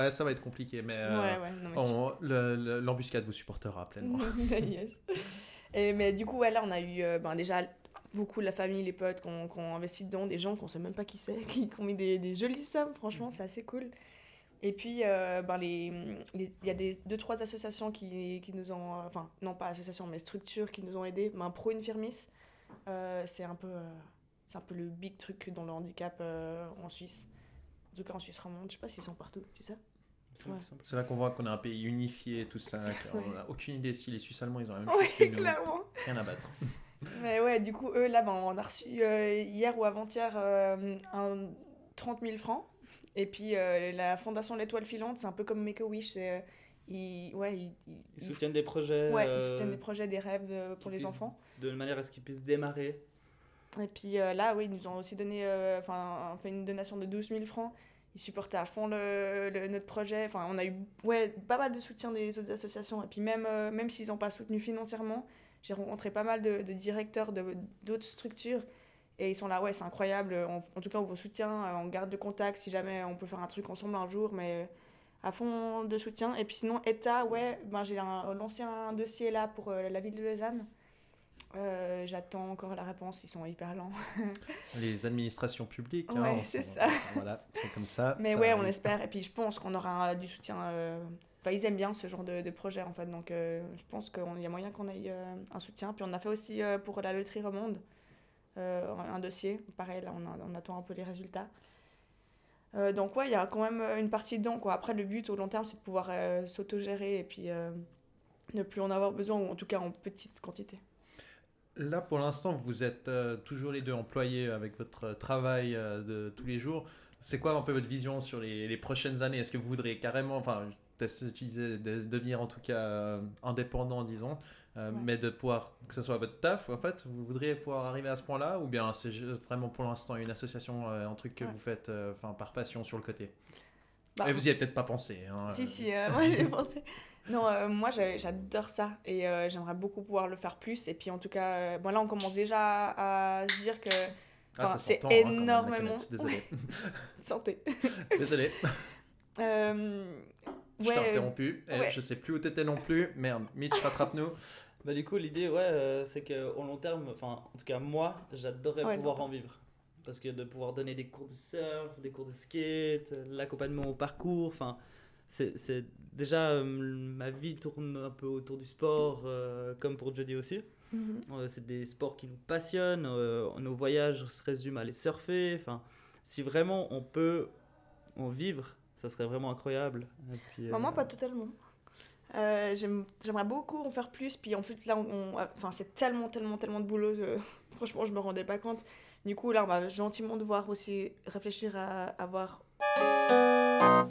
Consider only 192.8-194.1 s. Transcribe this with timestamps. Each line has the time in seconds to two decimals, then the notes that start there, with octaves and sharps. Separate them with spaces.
192.81 D5 G#5
192.96 C#4 G#4
193.29 B3
193.80 B1 D#4 C6